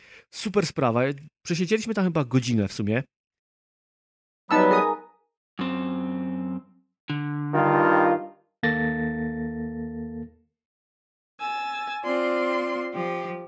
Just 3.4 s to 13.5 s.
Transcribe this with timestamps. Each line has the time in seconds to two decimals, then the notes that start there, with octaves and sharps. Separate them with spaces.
4.51 F#3 G3 B3 D#4 B4 A5 E6
4.71 G#4 A#4 G#5 A#5 D#6
5.59 F#2 C4
7.10 D3
7.54 G2 D#3 F4
8.63 D#2 A#3 A4 A6 A#6
11.39 G#5 E6 A6
12.03 C4 F4 D5 C6
12.92 F3 G4